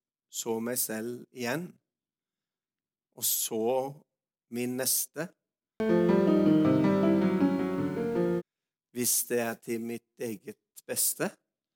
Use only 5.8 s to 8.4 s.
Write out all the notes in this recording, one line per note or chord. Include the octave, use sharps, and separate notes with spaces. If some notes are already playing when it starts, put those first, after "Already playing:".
Already playing: A3
F3
G3
D#4
D#3
C3
G3
E4
F#3
C#4
F#3
D3
A#3
F3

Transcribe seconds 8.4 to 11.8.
hvis det er til mitt eget beste.